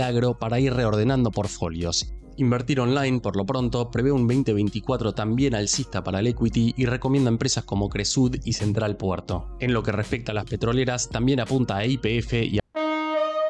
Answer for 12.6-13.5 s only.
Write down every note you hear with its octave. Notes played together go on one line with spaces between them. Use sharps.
D#4
D#5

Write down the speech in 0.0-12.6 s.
agro para ir reordenando portfolios Invertir Online, por lo pronto, prevé un 2024 también alcista para el equity y recomienda empresas como Cresud y Central Puerto. En lo que respecta a las petroleras, también apunta a IPF y